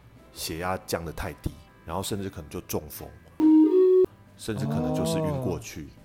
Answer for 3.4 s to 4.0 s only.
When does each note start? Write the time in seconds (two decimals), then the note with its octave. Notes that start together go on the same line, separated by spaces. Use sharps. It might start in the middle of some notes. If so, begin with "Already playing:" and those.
Already playing: D#4
3.64 G#4
3.69 F#4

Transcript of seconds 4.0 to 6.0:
甚至可能就是晕过去，哦，